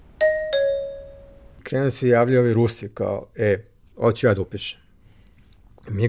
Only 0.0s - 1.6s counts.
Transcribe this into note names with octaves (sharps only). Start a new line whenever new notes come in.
D#5
C#5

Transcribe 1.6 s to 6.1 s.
krenu se javljaju ovi Rusi kao, e, hoću ja da upišem. Mi